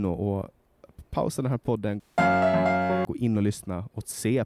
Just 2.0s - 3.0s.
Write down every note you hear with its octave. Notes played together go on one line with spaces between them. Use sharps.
F#2 F5
E5
F#2
F5
F#3